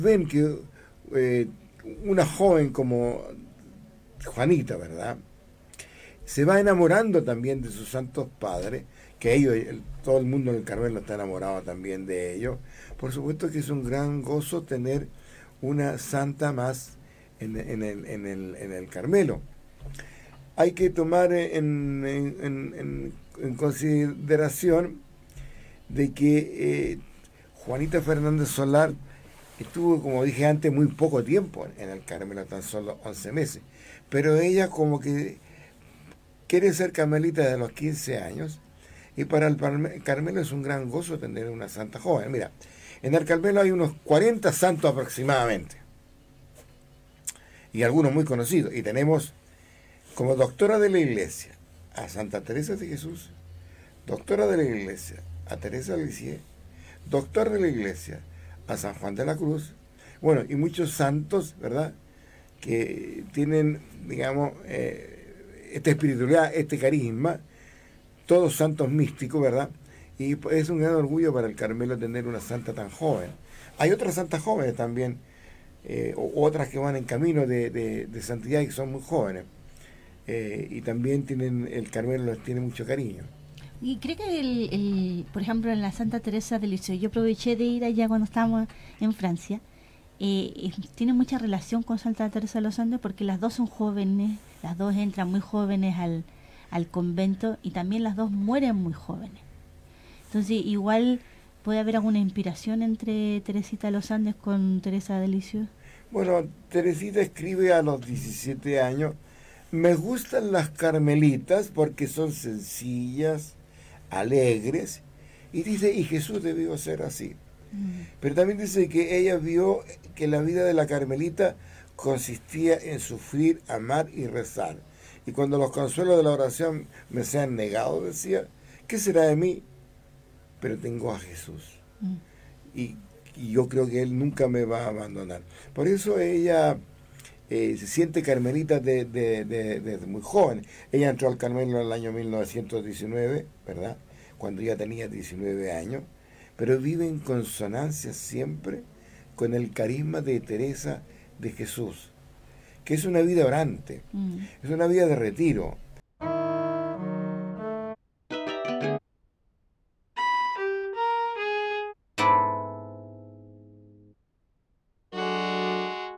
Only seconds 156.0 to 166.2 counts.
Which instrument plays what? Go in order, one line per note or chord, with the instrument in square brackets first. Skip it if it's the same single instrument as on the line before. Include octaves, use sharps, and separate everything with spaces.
[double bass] D#3 E4
D#3 F#3
A3
[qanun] D#4 B4 E5
G4 D5 E5 A#5
B3 D5
D3 A3 G#4
[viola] B5
G4
A#4
G#4
[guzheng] G#2 B3 C4 E4 A4 D5
[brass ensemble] F#3 D4 A4 [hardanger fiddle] G#3 F#4